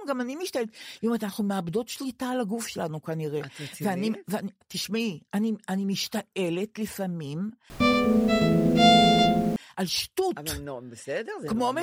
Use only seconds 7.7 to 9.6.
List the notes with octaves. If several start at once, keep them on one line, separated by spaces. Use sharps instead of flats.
G#3 B3 D5
G#3 B3
A3
G#3
G#3 E5
E3
F3
B3
A3 F5
G#3
F3
G#3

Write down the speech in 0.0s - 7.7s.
גם אני משתעלת. היא אומרת, אנחנו מאבדות שליטה על הגוף שלנו כנראה. את רצינית? תשמעי, אני, אני משתעלת לפעמים